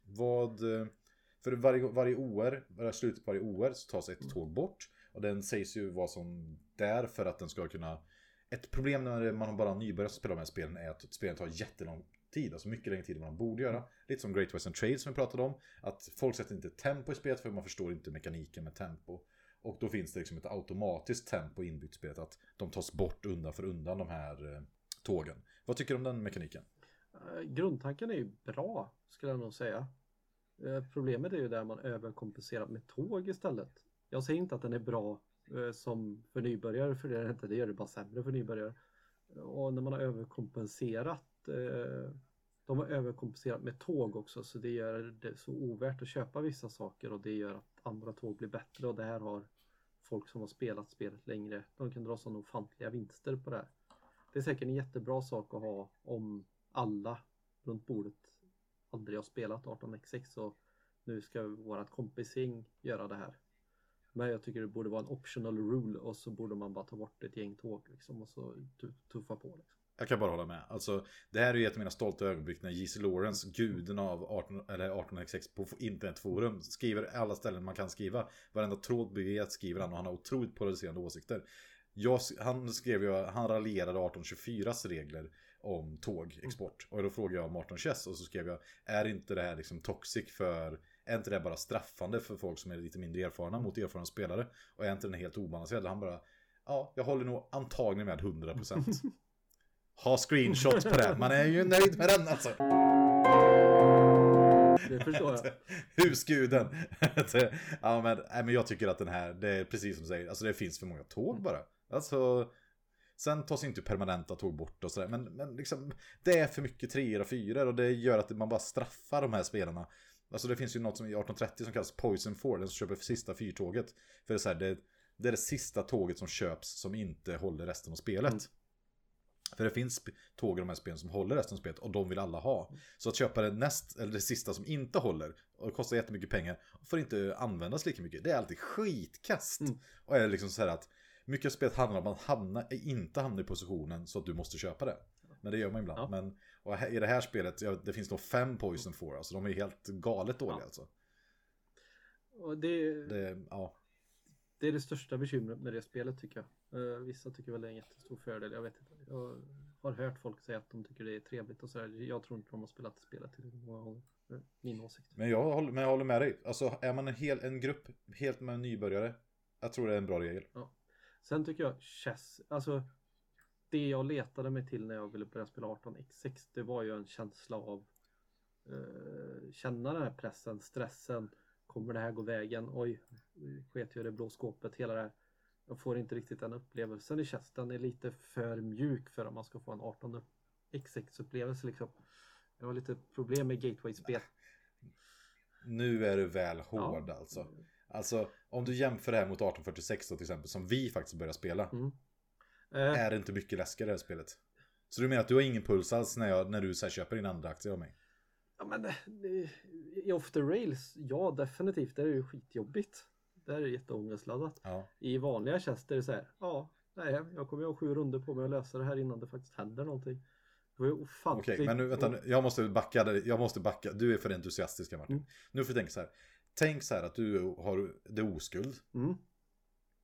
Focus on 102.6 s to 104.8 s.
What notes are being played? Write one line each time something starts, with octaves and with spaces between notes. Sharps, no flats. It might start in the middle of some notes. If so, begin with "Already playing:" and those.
Already playing: C#3 C#4
F#3
C#4
C#3
C3 C5
A#4
F3 C5
A#3
C3
C3
F3
A#3
C3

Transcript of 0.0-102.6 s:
Vad, eh, för varje, varje OR, varje slutet på varje OR så tas ett tåg bort. Och den sägs ju vara som där för att den ska kunna... Ett problem när man bara nybörjat spela de här spelen är att spelen tar jättelång tid. Alltså mycket längre tid än vad man borde göra. Lite som Great Western Trail som vi pratade om. Att folk sätter inte tempo i spelet för man förstår inte mekaniken med tempo. Och då finns det liksom ett automatiskt tempo inbyggt i spelet. Att de tas bort undan för undan de här eh, tågen. Vad tycker du om den mekaniken? Eh, grundtanken är ju bra, skulle jag nog säga. Eh, problemet är ju där man överkompenserar med tåg istället. Jag säger inte att den är bra Eh, som för nybörjare, för det inte. Det gör det bara sämre för nybörjare. Och när man har överkompenserat eh, de har överkompenserat med tåg också så det gör det så ovärt att köpa vissa saker och det gör att andra tåg blir bättre och det här har folk som har spelat spelet längre, de kan dra sådana ofantliga vinster på det här. Det är säkert en jättebra sak att ha om alla runt bordet aldrig har spelat 18x6 och nu ska vårat kompising göra det här. Men jag tycker det borde vara en optional rule och så borde man bara ta bort ett gäng tåg liksom och så tuffa på. Liksom. Jag kan bara hålla med. Alltså, det här är ju ett av mina stolta ögonblick när J.C. Lawrence, guden av 18, eller 18x6 på internetforum, skriver alla ställen man kan skriva. Varenda tråd beget skriver han och han har otroligt polariserande åsikter. Jag, han skrev ju, han raljerade 1824s regler om tågexport. Och då frågade jag om 1821 och så skrev jag, är inte det här liksom toxic för, är inte det bara straffande för folk som är lite mindre erfarna mot erfarna spelare? Och är inte den helt obalanserad? Han bara, ja, jag håller nog antagligen med 100%. ha screenshots på det. Man är ju nöjd med den alltså.